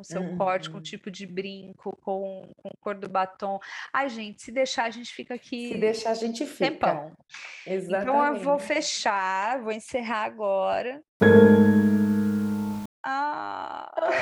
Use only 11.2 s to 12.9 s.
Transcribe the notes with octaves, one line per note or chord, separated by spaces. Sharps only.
G#2 A3 A#4 G#6